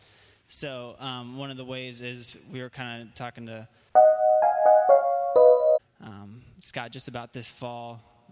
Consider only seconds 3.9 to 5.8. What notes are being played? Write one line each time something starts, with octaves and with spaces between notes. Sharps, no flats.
D#5 F#5
F5 G#5
D#5 F#5
C#5 F5
B4 D#5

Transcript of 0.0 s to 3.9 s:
So um, one of the ways is we were kind of talking to